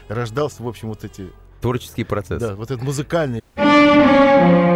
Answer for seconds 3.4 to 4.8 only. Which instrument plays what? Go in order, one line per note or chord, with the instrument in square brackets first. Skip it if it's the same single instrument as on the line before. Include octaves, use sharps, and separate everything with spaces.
[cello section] D4
C#4
F3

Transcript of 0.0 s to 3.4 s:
Рождался, в общем, вот эти Творческий процесс. да, вот этот музыкальный